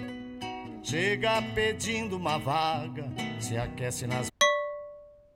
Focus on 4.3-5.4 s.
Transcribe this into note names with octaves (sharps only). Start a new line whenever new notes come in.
D5 C#6 B6